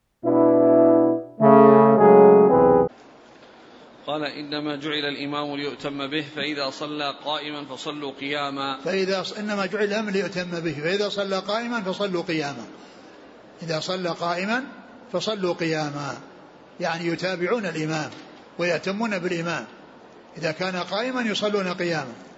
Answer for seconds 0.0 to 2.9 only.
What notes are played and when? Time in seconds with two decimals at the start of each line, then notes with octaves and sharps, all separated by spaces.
0.24 B2 B3 D4 E4
1.40 C#3 A3
1.98 C#3 F#3 G#3 A3 G#4
2.49 B1 E2 C3 C4 G#4 B4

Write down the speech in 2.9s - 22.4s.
قال إنما جعل الإمام ليؤتم به فإذا صلى قائما فصلوا قياما. فإذا إنما جعل الإمام ليؤتم به فإذا صلى قائما فصلوا قياما. إذا صلى قائما فصلوا قياما. يعني يتابعون الإمام ويأتمون بالإمام. إذا كان قائما يصلون قياما.